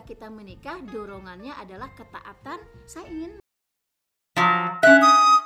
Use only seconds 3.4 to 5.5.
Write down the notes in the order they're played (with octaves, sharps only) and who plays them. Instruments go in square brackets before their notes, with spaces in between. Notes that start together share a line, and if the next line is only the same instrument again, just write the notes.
[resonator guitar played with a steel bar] F3 F#3
[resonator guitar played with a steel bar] C#4 E5 [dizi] F#6
[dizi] D#6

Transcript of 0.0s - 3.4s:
kita menikah dorongannya adalah ketaatan. Saya ingin